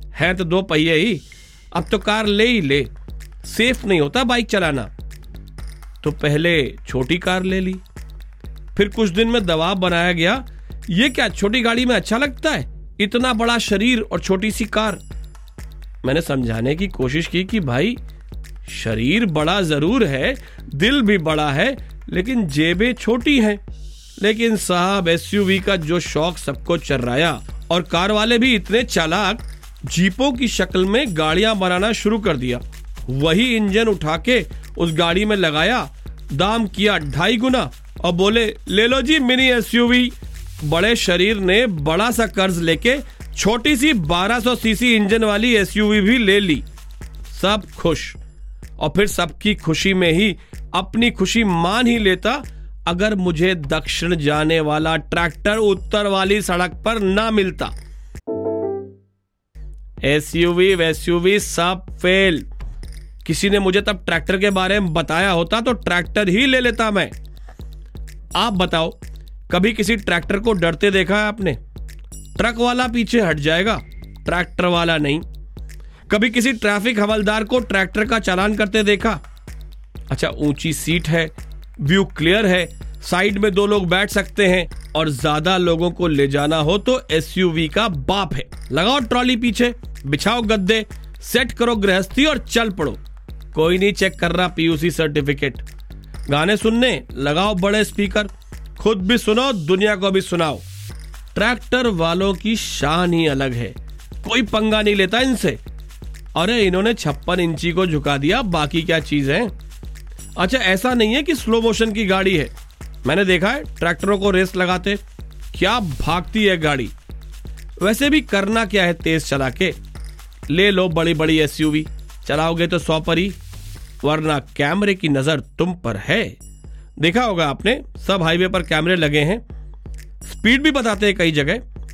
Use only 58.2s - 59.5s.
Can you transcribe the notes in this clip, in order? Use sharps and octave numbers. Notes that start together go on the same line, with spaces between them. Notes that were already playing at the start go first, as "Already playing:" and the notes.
G2 G3 C4 E4 A4
E4 A4
G4